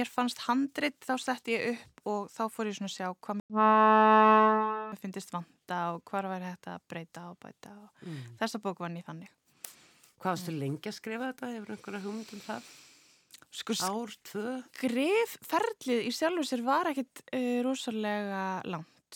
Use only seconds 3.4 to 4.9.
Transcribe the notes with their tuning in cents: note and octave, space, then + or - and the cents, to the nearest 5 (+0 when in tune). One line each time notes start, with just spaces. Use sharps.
A3 -25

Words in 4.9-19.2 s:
mér finnist vanta og hvað væri þetta að breyta og bæta og þessa bók var nýð þannig. Hvað varstu lengi að skrifa þetta? Hefur einhverja hugmynd um það? Sko, ár, tvö? Grifferðlið í sjálfu sér var ekkit uh, rosalega langt.